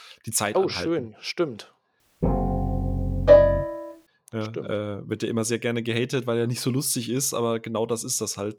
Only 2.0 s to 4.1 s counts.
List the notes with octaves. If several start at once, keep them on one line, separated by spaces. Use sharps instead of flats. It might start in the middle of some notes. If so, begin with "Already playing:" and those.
F#1 C3
E4 D5 D#5